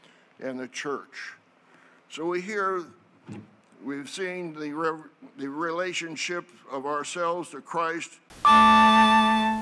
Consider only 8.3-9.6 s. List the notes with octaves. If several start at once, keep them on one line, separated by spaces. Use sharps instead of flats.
A3 A5 D6